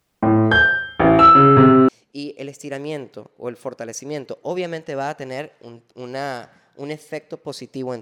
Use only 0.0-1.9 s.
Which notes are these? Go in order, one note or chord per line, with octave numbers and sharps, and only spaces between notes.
A2
G6
A1
E6
C#3
C3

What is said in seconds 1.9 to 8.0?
Y el estiramiento o el fortalecimiento obviamente va a tener un, un efecto positivo en